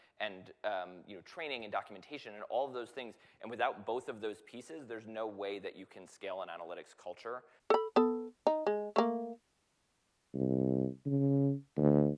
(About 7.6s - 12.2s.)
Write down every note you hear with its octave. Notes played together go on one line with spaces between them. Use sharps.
A4 B5
B3 A4
D#4
G#3
A3 A#3
C2
C#3
D2